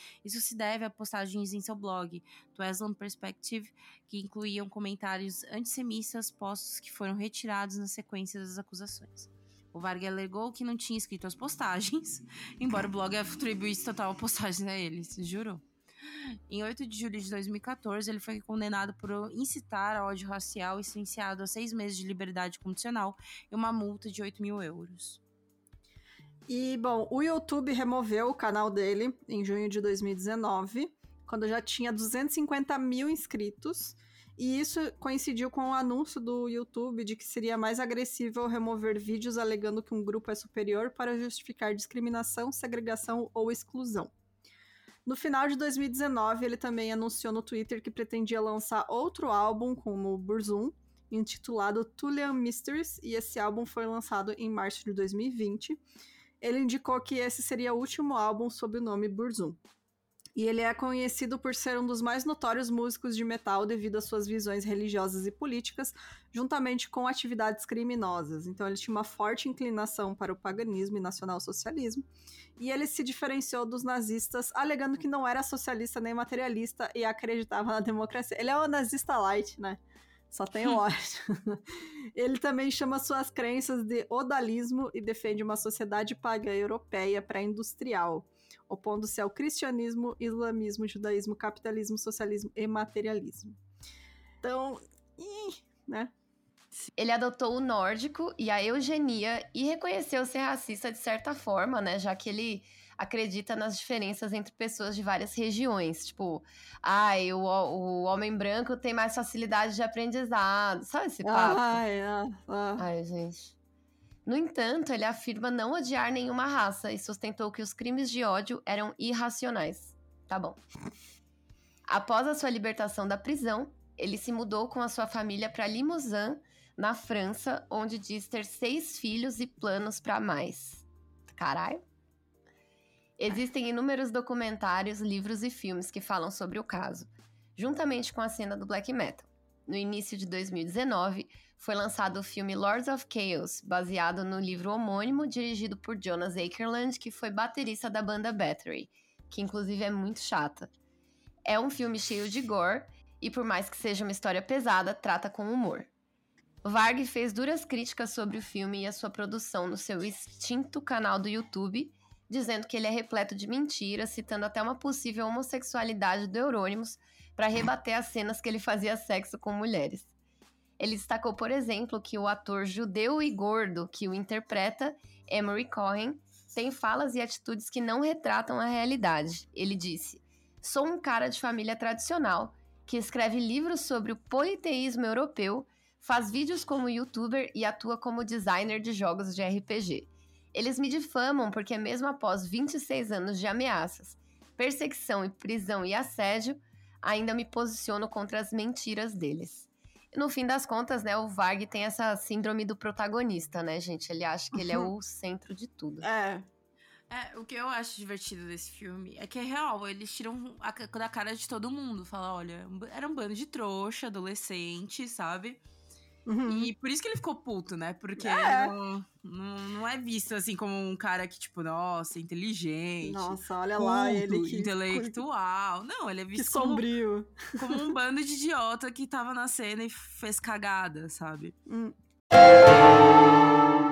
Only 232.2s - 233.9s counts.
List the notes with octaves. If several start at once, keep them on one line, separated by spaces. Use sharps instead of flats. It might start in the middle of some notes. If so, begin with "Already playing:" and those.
E3 C4 F5
D3 D#3 A4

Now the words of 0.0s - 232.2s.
Isso se deve a postagens em seu blog, do Islam Perspective, que incluíam comentários antissemitas postos que foram retirados na sequência das acusações. O Varg alegou que não tinha escrito as postagens, embora o blog atribuísse total postagens a ele, jurou. Em 8 de julho de 2014, ele foi condenado por incitar a ódio racial e sentenciado a seis meses de liberdade condicional e uma multa de 8 mil euros. E, bom, o YouTube removeu o canal dele em junho de 2019, quando já tinha 250 mil inscritos. E isso coincidiu com o anúncio do YouTube de que seria mais agressivo remover vídeos alegando que um grupo é superior para justificar discriminação, segregação ou exclusão. No final de 2019, ele também anunciou no Twitter que pretendia lançar outro álbum como Burzum, intitulado Tullian Mysteries, e esse álbum foi lançado em março de 2020. Ele indicou que esse seria o último álbum sob o nome Burzum. E ele é conhecido por ser um dos mais notórios músicos de metal devido às suas visões religiosas e políticas, juntamente com atividades criminosas. Então ele tinha uma forte inclinação para o paganismo e nacionalsocialismo, e ele se diferenciou dos nazistas, alegando que não era socialista nem materialista e acreditava na democracia. Ele é um nazista light, né? Só tem o ódio. Ele também chama suas crenças de odalismo e defende uma sociedade pagã europeia pré-industrial opondo-se ao cristianismo, islamismo, judaísmo, capitalismo, socialismo e materialismo. Então, né? Ele adotou o nórdico e a eugenia e reconheceu ser racista de certa forma, né? Já que ele acredita nas diferenças entre pessoas de várias regiões. Tipo, ai, o, o homem branco tem mais facilidade de aprendizado. Sabe esse papo? Ai, ai, ai. ai gente. No entanto, ele afirma não odiar nenhuma raça e sustentou que os crimes de ódio eram irracionais. Tá bom. Após a sua libertação da prisão, ele se mudou com a sua família para Limousin, na França, onde diz ter seis filhos e planos para mais. Caralho. Existem inúmeros documentários, livros e filmes que falam sobre o caso, juntamente com a cena do black metal no início de 2019, foi lançado o filme Lords of Chaos, baseado no livro homônimo dirigido por Jonas Akerland, que foi baterista da banda Battery, que inclusive é muito chata. É um filme cheio de gore e, por mais que seja uma história pesada, trata com humor. Varg fez duras críticas sobre o filme e a sua produção no seu extinto canal do YouTube, dizendo que ele é repleto de mentiras, citando até uma possível homossexualidade do Eurônimos para rebater as cenas que ele fazia sexo com mulheres. Ele destacou, por exemplo, que o ator judeu e gordo que o interpreta, Emery Cohen, tem falas e atitudes que não retratam a realidade. Ele disse: Sou um cara de família tradicional que escreve livros sobre o politeísmo europeu, faz vídeos como youtuber e atua como designer de jogos de RPG. Eles me difamam porque, mesmo após 26 anos de ameaças, perseguição e prisão e assédio, ainda me posiciono contra as mentiras deles. No fim das contas, né, o Varg tem essa síndrome do protagonista, né, gente? Ele acha que ele é o centro de tudo. É. É, o que eu acho divertido desse filme é que é real, eles tiram a, da cara de todo mundo. Fala, olha, era um bando de trouxa, adolescente, sabe? Uhum. E por isso que ele ficou puto, né? Porque é. Não, não, não, é visto assim como um cara que, tipo, nossa, inteligente. Nossa, olha culto, lá, ele que. Intelectual. Não, ele é visto que sombrio. Como, como um bando de idiota que tava na cena e fez cagada, sabe? Hum.